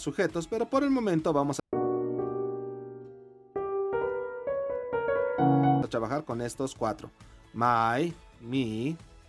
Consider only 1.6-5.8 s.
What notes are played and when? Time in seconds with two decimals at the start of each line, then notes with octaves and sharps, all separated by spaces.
1.73 B2 A#3 D4 F#4
2.19 G4
3.56 G4
3.93 A#4
4.01 B4
4.47 C#5
4.70 B4
4.93 A#4
5.08 C#5
5.16 B4
5.38 C#3 E3 A#3 C#4 F#5
5.63 F#5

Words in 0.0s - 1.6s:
sujetos, pero por el momento vamos